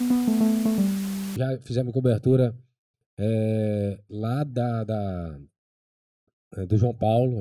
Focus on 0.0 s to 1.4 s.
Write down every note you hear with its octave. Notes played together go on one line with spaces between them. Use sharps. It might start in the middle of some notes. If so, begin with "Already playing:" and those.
Already playing: B3
B3
A3
A3
A3
G3